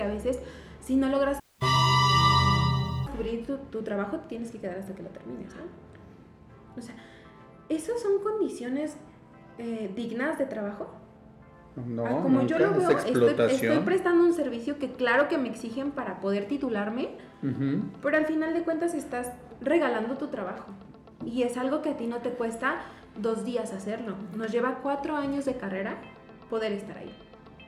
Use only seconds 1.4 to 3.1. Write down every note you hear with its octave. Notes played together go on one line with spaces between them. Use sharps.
E2 C3 G3 A#5 B5 D6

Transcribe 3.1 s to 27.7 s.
cubrir tu, tu trabajo te tienes que quedar hasta que lo termines, ¿no? O sea, ¿esas son condiciones eh, dignas de trabajo? No, Ah, como yo lo veo, es estoy, estoy prestando un servicio que claro que me exigen para poder titularme, Ujú. pero al final de cuentas estás regalando tu trabajo. Y es algo que a ti no te cuesta dos días hacerlo. Nos lleva cuatro años de carrera poder estar ahí.